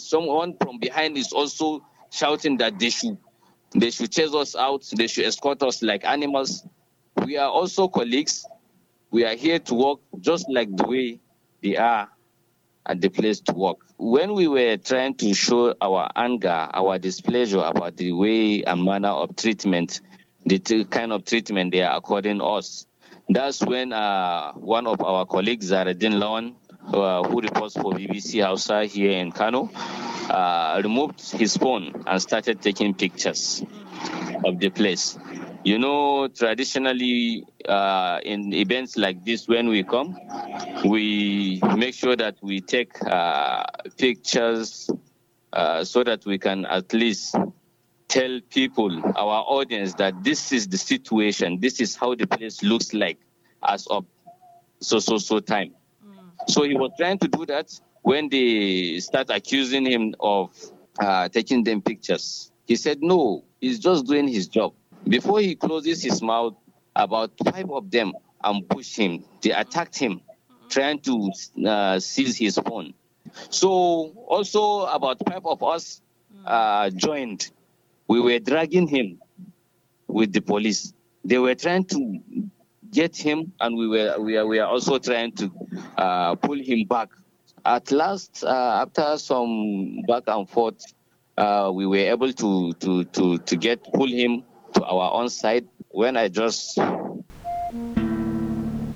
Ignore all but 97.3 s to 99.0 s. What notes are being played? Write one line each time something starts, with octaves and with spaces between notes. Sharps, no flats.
F5
A#3
D1 A3 A#3 E4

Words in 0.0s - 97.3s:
Someone from behind is also shouting that they should they should chase us out they should escort us like animals. We are also colleagues. We are here to work just like the way they are the place to work. When we were trying to show our anger, our displeasure about the way and manner of treatment, the t- kind of treatment they are according us, that's when uh, one of our colleagues, Zaradin Lawan, uh, who reports for BBC Hausa here in Kano, uh, removed his phone and started taking pictures of the place. You know, traditionally, uh, in events like this, when we come, we make sure that we take uh, pictures uh, so that we can at least tell people, our audience, that this is the situation, this is how the place looks like as of so so so time. Mm. So he was trying to do that when they start accusing him of uh, taking them pictures. He said, no, he's just doing his job. Before he closes his mouth, about five of them ambushed him. They attacked him, trying to uh, seize his phone. So also about five of us uh, joined. We were dragging him with the police. They were trying to get him, and we were we are, we are also trying to uh, pull him back. At last, uh, after some back and forth, uh, we were able to to to to get pull him to our own side. When I just